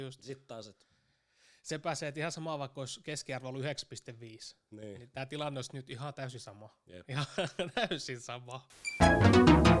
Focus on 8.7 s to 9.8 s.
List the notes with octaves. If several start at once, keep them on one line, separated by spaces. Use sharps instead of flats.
D7
A#1 F2 E4 G#5 G#6
G2 F#3 A#3
B3 F#4
D2 E3 D#4
A2 E3 F3 D#6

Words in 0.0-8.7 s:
just. Sitten taas, että Se pääsee, että ihan sama, vaikka olisi keskiarvo ollut 9,5. niin. Niin tämä tilanne olisi nyt ihan täysin sama. Jep. Ihan täysin sama.